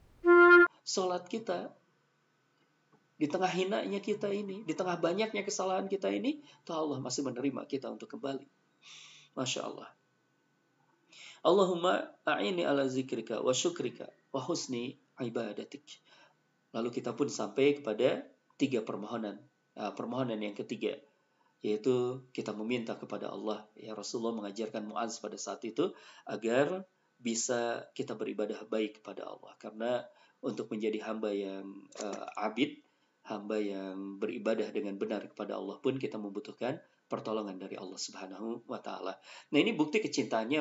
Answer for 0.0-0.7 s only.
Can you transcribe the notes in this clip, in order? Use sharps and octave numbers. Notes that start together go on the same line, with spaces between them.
F4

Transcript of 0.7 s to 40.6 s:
sholat kita. Di tengah hinanya kita ini, di tengah banyaknya kesalahan kita ini, tuh Allah masih menerima kita untuk kembali. Masya Allah. Allahumma a'ini ala zikrika wa syukrika wa husni ibadatik. Lalu kita pun sampai kepada tiga permohonan. Nah, permohonan yang ketiga yaitu kita meminta kepada Allah. Ya Rasulullah mengajarkan Muaz pada saat itu agar bisa kita beribadah baik kepada Allah karena untuk menjadi hamba yang uh, abid, hamba yang beribadah dengan benar kepada Allah pun kita membutuhkan pertolongan dari Allah Subhanahu wa taala. Nah, ini bukti kecintaannya